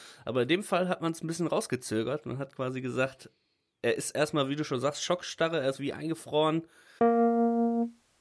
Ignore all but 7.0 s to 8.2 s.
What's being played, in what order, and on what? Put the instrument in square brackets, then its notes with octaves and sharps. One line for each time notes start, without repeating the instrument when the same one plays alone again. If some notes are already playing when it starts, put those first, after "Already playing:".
[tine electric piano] A#3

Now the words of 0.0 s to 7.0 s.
Aber in dem Fall hat man es ein bisschen rausgezögert. Man hat quasi gesagt, er ist erstmal, wie du schon sagst, Schockstarre, er ist wie eingefroren.